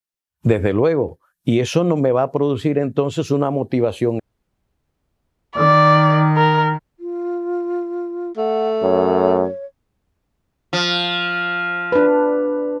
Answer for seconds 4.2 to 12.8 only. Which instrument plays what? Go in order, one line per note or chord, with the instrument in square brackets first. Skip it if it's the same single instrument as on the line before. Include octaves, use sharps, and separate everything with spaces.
[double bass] D#3 [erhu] D5
[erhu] A#4
[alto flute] F4
[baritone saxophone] A3 [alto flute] F#5
[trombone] F#2 [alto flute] C#5
[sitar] F3
[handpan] D4 B4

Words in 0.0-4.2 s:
desde luego. Y eso no me va a producir entonces una motivación